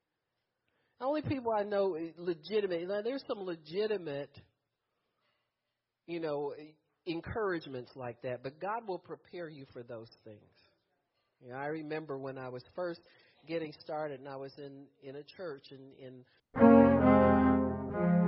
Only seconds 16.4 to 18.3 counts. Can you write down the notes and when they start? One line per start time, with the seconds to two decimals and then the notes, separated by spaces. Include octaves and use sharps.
16.58 F2 C3 A#3 C#4
17.03 G#3 C4
17.92 F3 G#3